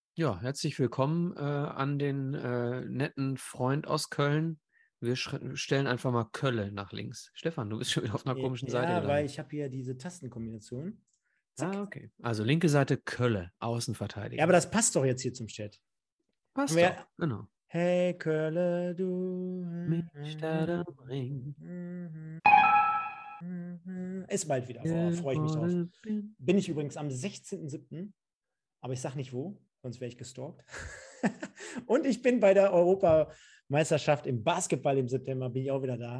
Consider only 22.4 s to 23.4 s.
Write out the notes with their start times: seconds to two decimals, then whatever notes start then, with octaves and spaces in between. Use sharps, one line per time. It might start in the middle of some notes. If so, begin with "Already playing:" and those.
22.46 G#5
22.52 G5
22.58 G#5
22.64 E6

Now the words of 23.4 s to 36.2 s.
Ist bald wieder. Oh, freue ich mich drauf. bin. Bin ich übrigens am 16.07. aber ich sage nicht wo, sonst wäre ich gestalkt. und ich bin bei der Europameisterschaft im Basketball im September, bin ich auch wieder da